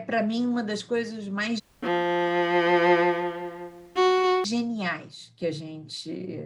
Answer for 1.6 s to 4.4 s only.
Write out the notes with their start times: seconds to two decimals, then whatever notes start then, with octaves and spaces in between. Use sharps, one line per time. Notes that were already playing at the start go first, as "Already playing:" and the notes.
1.83 F3
3.96 F#4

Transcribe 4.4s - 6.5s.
geniais que a gente